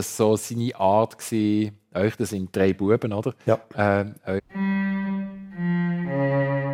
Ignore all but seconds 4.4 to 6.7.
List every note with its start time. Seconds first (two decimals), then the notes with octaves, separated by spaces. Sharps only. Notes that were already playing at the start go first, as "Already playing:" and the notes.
4.51 G3
5.54 F3
6.06 C#3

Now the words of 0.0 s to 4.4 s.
das so seine Art gewesen, euch, das sind drei Buben, oder? Ja. Äh,